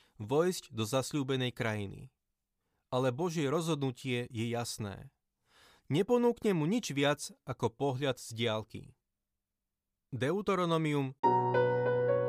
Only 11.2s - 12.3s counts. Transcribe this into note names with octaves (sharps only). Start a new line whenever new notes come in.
B2 F#3 A#5
B4
B4
C#5